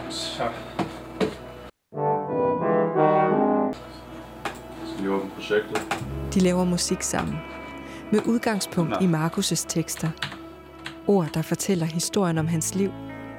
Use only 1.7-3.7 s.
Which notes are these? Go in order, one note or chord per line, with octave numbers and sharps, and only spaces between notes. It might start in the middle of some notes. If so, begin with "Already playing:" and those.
G2 D3 A3
A#1 E2 G2 C3 D#3 B4
D3 E3 F3 G#3 G4 C5
D#3 G3 F#4
G2 F3 G#3 C4 D4